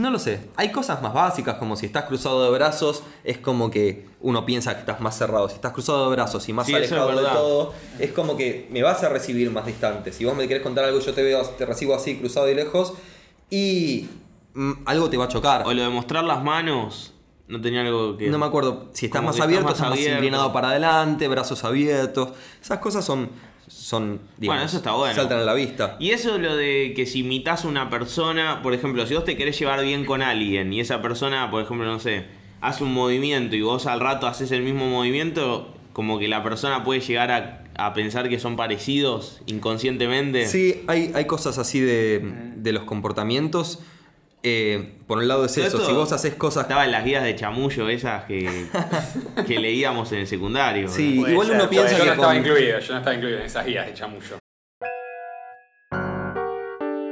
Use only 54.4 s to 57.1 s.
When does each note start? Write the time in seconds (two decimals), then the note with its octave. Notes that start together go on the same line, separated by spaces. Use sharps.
54.81 B4 F5 F#5 G#6 D#7 E7
55.92 G1 F#3 F6 F#6
56.35 G4 A#4 F#5 C#6
56.80 D4 G4 A4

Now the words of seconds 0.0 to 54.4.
No lo sé. Hay cosas más básicas, como si estás cruzado de brazos, es como que uno piensa que estás más cerrado. Si estás cruzado de brazos y más Sí, eso es alejado de todo, es como que me vas a recibir más distante. Si vos me querés contar algo, yo te veo, te recibo así, cruzado y lejos, y mm, algo te va a chocar. O lo de mostrar las manos. No tenía algo que. No me acuerdo si estás más abierto, más estás más abierto. inclinado para adelante, brazos abiertos. Esas cosas son, son digamos, Bueno, eso está bueno. saltan a la vista. Y eso lo de que si imitas a una persona, por ejemplo, si vos te querés llevar bien con alguien y esa persona, por ejemplo, no sé, hace un movimiento y vos al rato haces el mismo movimiento, como que la persona puede llegar a, a pensar que son parecidos inconscientemente. Sí, hay, hay cosas así de, de los comportamientos. Eh, por un lado es eso, si vos haces cosas... Estaba en las guías de chamullo esas que, que leíamos en el secundario. Sí, igual ser, uno piensa Yo que no estaba con- incluido, yo no estaba incluido en esas guías de chamullo.